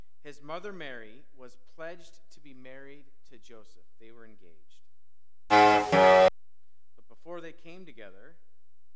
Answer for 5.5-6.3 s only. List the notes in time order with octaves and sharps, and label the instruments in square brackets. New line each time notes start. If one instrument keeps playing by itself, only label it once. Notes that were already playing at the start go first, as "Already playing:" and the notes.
Already playing: [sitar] G#2
F#2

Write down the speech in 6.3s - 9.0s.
But before they came together,